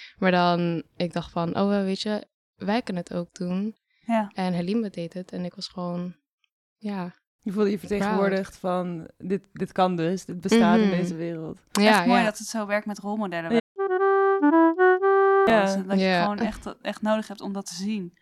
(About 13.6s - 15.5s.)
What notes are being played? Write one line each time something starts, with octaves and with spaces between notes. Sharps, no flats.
G4
F#4
G4
D4
E4
F#4
G4